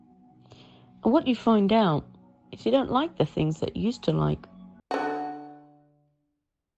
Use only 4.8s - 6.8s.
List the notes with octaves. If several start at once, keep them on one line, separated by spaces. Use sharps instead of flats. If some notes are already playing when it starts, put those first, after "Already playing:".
D3 F#4